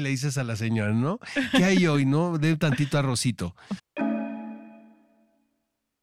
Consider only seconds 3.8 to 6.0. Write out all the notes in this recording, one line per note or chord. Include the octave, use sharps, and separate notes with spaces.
A3 C#4 D#4 D5